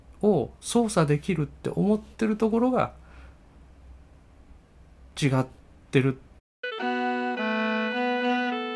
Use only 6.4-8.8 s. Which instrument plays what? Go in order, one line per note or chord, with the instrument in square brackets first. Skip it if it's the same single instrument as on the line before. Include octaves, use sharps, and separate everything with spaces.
[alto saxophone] B4
A4
[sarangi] B3 [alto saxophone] F#4
[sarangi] A3 [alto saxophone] B4
[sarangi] B3
B3
[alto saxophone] A4